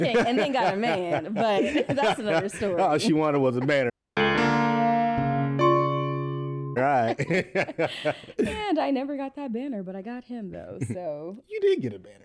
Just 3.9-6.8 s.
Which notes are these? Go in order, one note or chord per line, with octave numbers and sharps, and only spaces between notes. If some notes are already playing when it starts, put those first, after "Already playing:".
C#2 A4 C7 F#7
D3 A#3
F5
C#3
F4 D5 C6 C#6